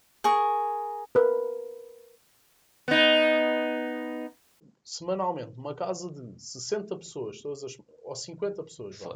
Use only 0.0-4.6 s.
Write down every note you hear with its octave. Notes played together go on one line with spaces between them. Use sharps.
G#4 A#4 C#6
A#4 B4
B3 D#4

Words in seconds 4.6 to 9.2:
semanalmente uma casa de 60 pessoas, todas as, ou 50 pessoas,